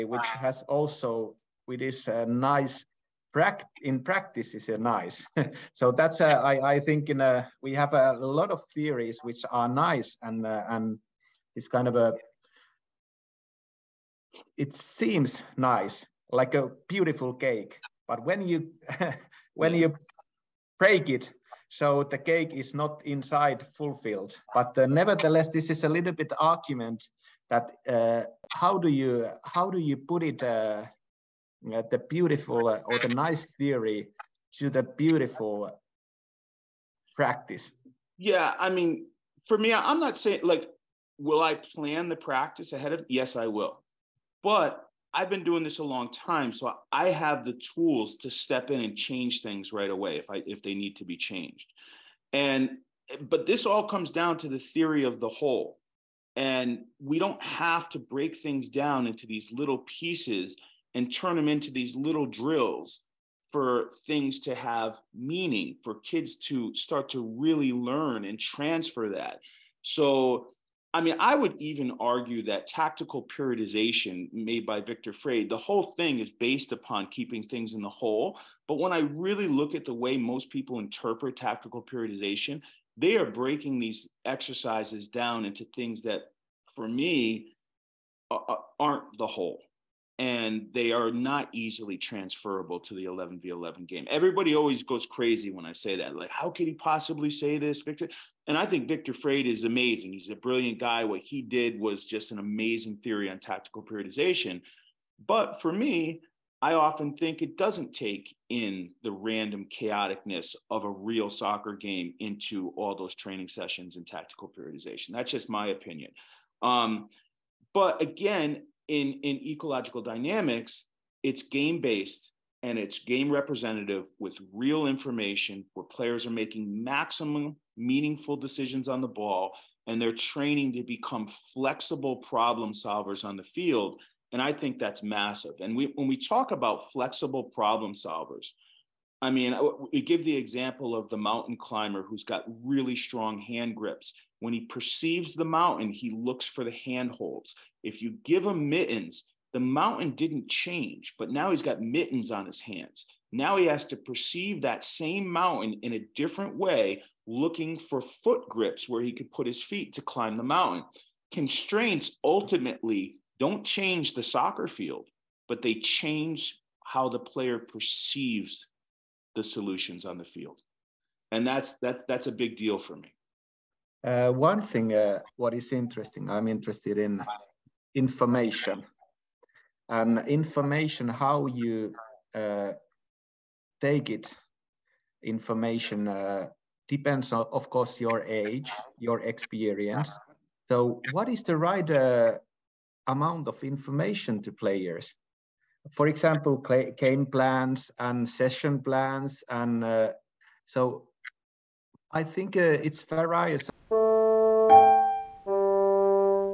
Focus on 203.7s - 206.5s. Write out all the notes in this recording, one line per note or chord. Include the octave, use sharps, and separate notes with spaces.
A3
G5
G3